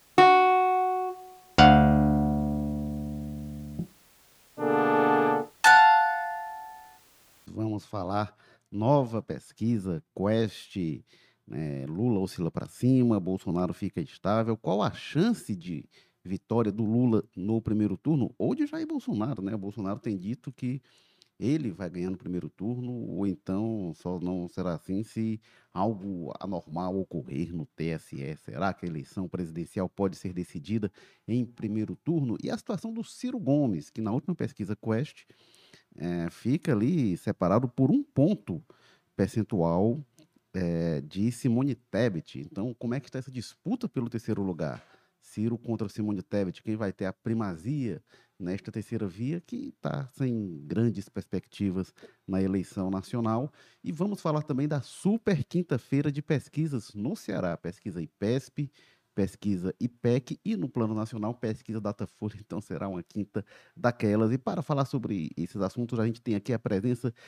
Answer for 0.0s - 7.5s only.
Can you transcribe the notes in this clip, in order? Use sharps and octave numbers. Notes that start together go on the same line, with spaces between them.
F#4
D2 F5 F#5
B2 D3 A#3 D4 G#4 A4
F5 F#5 A5